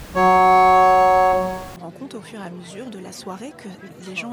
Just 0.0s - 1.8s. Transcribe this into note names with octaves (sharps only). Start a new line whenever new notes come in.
F#3 C#5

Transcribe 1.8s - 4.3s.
rends compte au fur et à mesure de la soirée que les gens